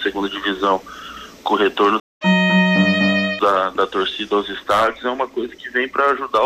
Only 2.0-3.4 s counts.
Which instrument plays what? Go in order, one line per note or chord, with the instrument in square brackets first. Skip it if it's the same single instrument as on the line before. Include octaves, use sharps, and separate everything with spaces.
[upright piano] F#3 [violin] D#5
[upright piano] F#3
G2
G2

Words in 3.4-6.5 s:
da, da torcida aos estádios, é uma coisa que vem para ajudar